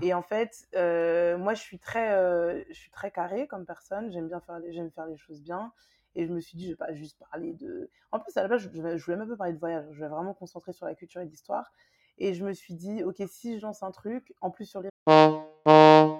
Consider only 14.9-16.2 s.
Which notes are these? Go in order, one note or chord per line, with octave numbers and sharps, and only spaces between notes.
D#3
D#3